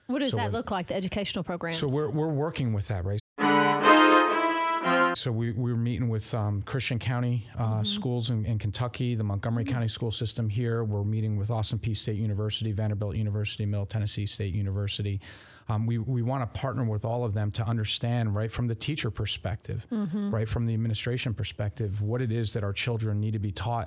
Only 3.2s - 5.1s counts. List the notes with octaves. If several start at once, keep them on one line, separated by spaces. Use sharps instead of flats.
D3 G#3 F#5 B5
D#4 F4 G#4 A4 C5 D#5
E4
F3 C4 F4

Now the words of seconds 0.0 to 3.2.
What does So that look like, the educational programs? So we're, we're working with that, right?